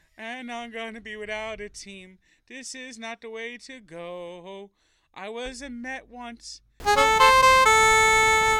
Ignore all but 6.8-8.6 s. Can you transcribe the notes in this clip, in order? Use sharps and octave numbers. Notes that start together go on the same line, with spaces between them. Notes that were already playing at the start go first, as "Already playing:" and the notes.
G#4
C#4 A4
A4 C5
C5
A4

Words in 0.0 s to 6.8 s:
and I'm gonna be without a team. This is not the way to go. I was a Met once,